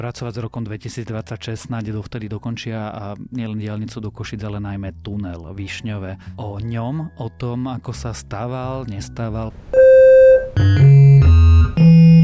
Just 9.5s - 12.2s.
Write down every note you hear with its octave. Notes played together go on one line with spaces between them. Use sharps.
C5
G2
C#3
E2
E3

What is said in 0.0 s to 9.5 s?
pracovať s rokom 2026, snáď dovtedy dokončia a nielen diálnicu do Košic, ale najmä tunel Višňové. O ňom, o tom, ako sa stával, nestával,